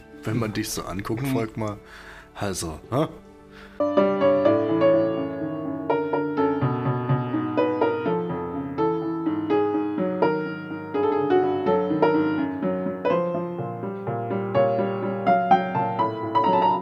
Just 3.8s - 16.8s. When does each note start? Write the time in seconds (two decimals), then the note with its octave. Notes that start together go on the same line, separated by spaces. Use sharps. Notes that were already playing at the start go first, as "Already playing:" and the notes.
Already playing: G2 D5
3.97 G3 D5
4.21 G2 C#5
4.45 A2 D5
4.69 E3
4.81 C#5
4.93 A2
5.17 F#2
5.41 D#3
5.65 F#2
5.89 D3 A#4
6.13 D3 A#4
6.37 F#2 A4
6.61 B2
6.85 B2
7.09 B2
7.33 G#2
7.57 G#2 B4
7.81 G#2 A#4
8.06 F3 A4
8.29 F2
8.54 C#3
8.78 E3 A4
9.02 E3
9.26 G#2
9.50 G#2 G#4
9.74 G#2
9.98 F#3
10.22 D#3 A#4
10.46 G#2
10.70 G#2
10.94 G2 G#4
11.03 A4
11.12 G#4
11.18 D3
11.30 F#4
11.42 G2
11.66 F#3 A4
11.90 D#3
12.02 A#4
12.14 G#2
12.38 F#2
12.62 F#3
12.86 F#3
13.05 B4
13.10 F3 C5
13.34 F3
13.58 A#2
13.83 G3
14.07 A#2
14.30 G3
14.55 A#2 C#5
14.78 G3
15.03 G3
15.27 F#3 F5
15.51 F#3 G5
15.75 A#2 A5
15.99 A2 B5
16.23 A2
16.35 B5
16.44 F#3 A#5
16.53 A5
16.62 A#5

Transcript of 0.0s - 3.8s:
wenn man dich so anguckt, Volkmar. Also, hä?